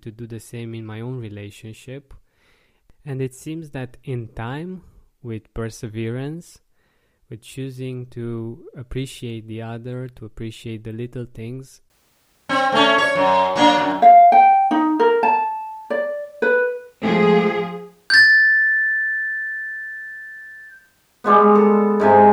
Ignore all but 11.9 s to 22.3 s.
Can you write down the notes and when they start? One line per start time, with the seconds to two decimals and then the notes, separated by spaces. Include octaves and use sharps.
12.49 C4
12.72 A3 C#4
12.98 C#5
13.15 F#2
13.56 F#3 A#3 D4
13.78 F#2
14.02 F5
14.32 G5
14.71 D#4
15.00 A#4
15.23 A5
15.90 D5
16.42 B4
17.02 F3 G#3 A3 C4 G#4
18.10 G6 A6
21.24 G3 G#3 B3
21.55 A4
22.00 G#2 C3 G#5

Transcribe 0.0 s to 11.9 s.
to do the same in my own relationship. And it seems that in time, with perseverance, with choosing to appreciate the other, to appreciate the little things,